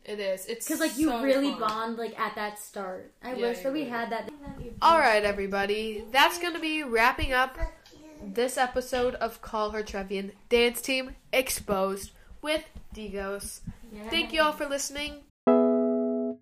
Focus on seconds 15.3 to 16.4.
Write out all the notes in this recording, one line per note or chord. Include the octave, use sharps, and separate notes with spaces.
B3 G#4 E5